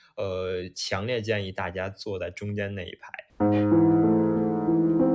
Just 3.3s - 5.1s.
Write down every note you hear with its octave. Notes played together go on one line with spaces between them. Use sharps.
G#2
E3
A3
A3
E3
C4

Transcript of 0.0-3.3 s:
呃，强烈建议大家坐在中间那一排，